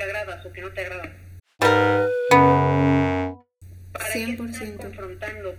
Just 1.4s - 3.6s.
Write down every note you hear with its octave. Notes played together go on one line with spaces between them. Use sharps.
G#2 G3 A#4 B4
F#2 C#3 B3